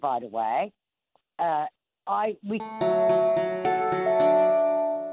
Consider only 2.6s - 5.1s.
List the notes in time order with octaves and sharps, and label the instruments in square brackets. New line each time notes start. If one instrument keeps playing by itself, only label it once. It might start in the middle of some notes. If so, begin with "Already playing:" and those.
Already playing: [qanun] A3
[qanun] F#3 [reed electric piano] E5
[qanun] F#3
F#3
[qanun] A4 [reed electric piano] F#5
[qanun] F#3
[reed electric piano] E5
[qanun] D4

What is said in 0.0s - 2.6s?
by the way, uh, I we